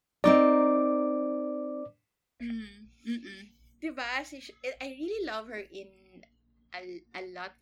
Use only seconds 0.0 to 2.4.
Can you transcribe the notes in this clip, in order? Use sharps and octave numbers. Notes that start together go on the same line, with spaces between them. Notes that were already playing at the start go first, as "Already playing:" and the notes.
C4 D#4 A#4 D5 D6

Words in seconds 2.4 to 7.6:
siya? Mm. Si, I really love her in A, a Lot